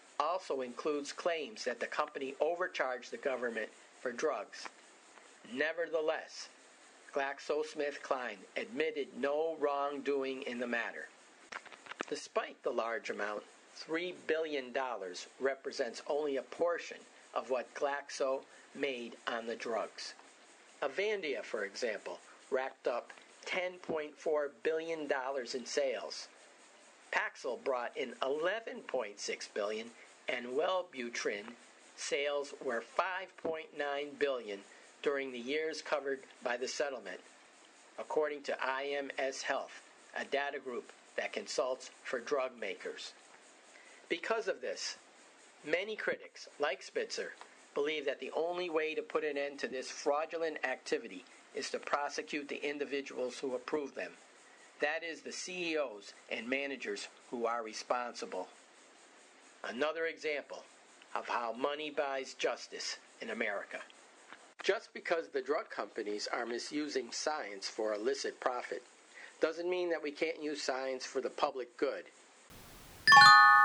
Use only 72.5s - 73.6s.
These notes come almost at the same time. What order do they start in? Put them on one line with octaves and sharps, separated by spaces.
A6 C#6 G#5 F#6 D#6